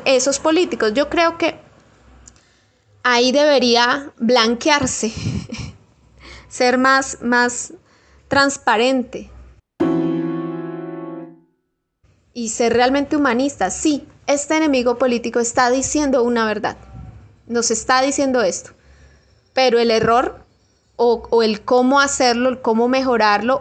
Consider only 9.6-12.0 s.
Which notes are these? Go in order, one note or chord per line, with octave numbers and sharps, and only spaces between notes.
E3 F3 C4 C#4 E4 F#4